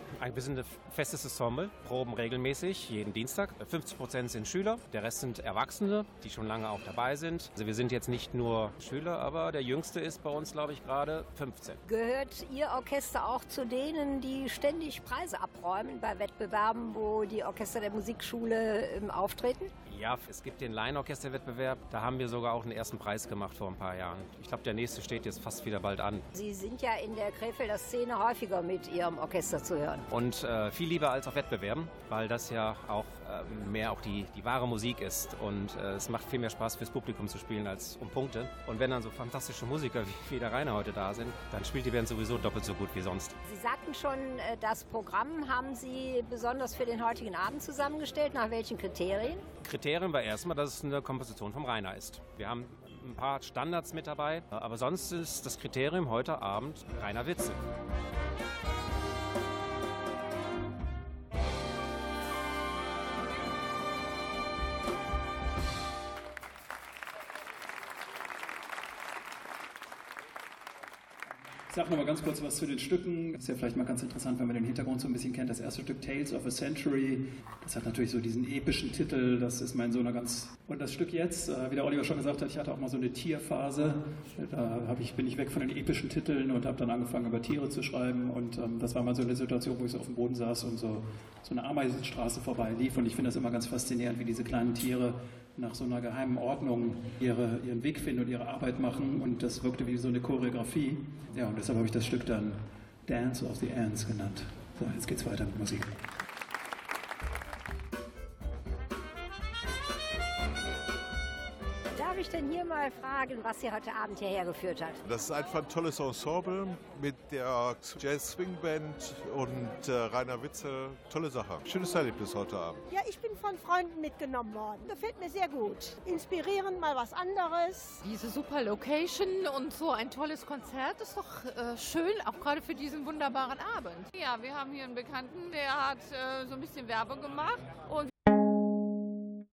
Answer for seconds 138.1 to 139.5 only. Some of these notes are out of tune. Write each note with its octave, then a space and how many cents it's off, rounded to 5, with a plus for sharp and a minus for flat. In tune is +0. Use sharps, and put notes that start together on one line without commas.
G#3 +0 C#4 -25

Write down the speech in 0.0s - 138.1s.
Wir sind ein festes Ensemble, proben regelmäßig, jeden Dienstag. 50 Prozent sind Schüler, der Rest sind Erwachsene, die schon lange auch dabei sind. Also wir sind jetzt nicht nur Schüler, aber der Jüngste ist bei uns, glaube ich, gerade 15. Gehört Ihr Orchester auch zu denen, die ständig Preise abräumen bei Wettbewerben, wo die Orchester der Musikschule ähm, auftreten? Ja, es gibt den Laienorchesterwettbewerb. Da haben wir sogar auch einen ersten Preis gemacht vor ein paar Jahren. Ich glaube, der nächste steht jetzt fast wieder bald an. Sie sind ja in der Krefelder Szene häufiger mit Ihrem Orchester zu hören. Und äh, viel lieber als auf Wettbewerben, weil das ja auch äh, mehr auch die, die wahre Musik ist. Und äh, es macht viel mehr Spaß fürs Publikum zu spielen als um Punkte. Und wenn dann so fantastische Musiker wie, wie der Rainer heute da sind, dann spielt die Band sowieso doppelt so gut wie sonst. Sie sagten schon, äh, das Programm haben Sie besonders für den heutigen Abend zusammengestellt. Nach welchen Kriterien? Kriterium war erstmal, dass es eine Komposition vom Rainer ist. Wir haben ein paar Standards mit dabei, aber sonst ist das Kriterium heute Abend Rainer Witze. Ich sage nochmal ganz kurz was zu den Stücken. Ist ja vielleicht mal ganz interessant, wenn man den Hintergrund so ein bisschen kennt. Das erste Stück Tales of a Century, das hat natürlich so diesen epischen Titel. Das ist mein so eine ganz. Und das Stück jetzt, äh, wie der Oliver schon gesagt hat, ich hatte auch mal so eine Tierphase. Da ich, bin ich weg von den epischen Titeln und habe dann angefangen über Tiere zu schreiben. Und ähm, das war mal so eine Situation, wo ich so auf dem Boden saß und so, so eine Ameisenstraße vorbei lief. Und ich finde das immer ganz faszinierend, wie diese kleinen Tiere nach so einer geheimen Ordnung ihre, ihren Weg finden und ihre Arbeit machen. Und das wirkte wie so eine Choreografie. Ja, und deshalb habe ich das Stück dann Dance of the Ants genannt. So, jetzt geht's weiter mit Musik. Darf ich denn hier mal fragen, was Sie heute Abend hierher geführt hat? Das ist einfach ein tolles Ensemble mit der Jazz Swing Band und äh, Rainer Witze. Tolle Sache. Schönes Erlebnis heute Abend. Ja, ich bin von Freunden mitgenommen worden. Gefällt mir sehr gut. Inspirierend, mal was anderes. Diese super Location und so ein tolles Konzert ist doch äh, schön, auch gerade für diesen wunderbaren Abend. Ja, wir haben hier einen Bekannten, der hat äh, so ein bisschen Werbung gemacht und